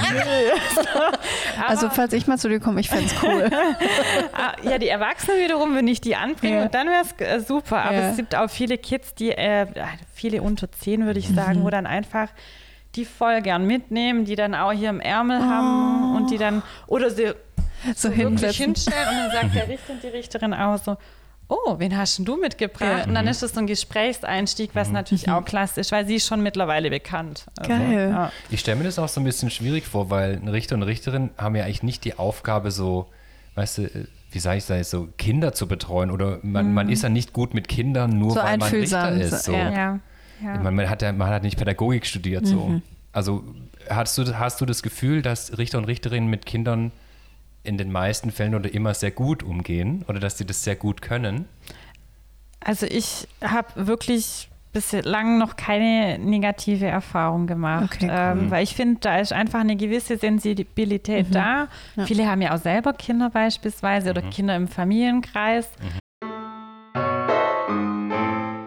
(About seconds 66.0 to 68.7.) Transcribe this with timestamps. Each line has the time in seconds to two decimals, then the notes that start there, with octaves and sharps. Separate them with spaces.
66.22 A3
66.95 B2 C#5
67.28 F#4 A4 C5 C#5 D#5 E5
67.68 G#2 D#6
68.10 A2 C4 A4